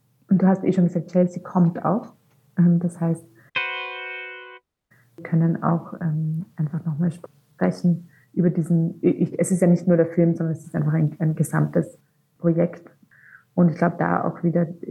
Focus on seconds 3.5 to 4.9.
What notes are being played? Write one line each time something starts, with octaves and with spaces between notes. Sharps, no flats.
F#4 B4 C5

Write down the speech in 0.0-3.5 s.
Und du hast eh schon gesagt, Chelsea kommt auch. Ähm, das heißt,